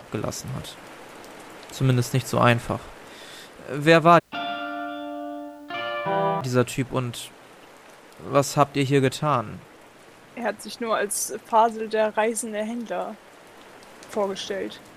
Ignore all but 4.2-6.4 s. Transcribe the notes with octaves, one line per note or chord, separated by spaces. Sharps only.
D4 F5
F4 D5
E3 G3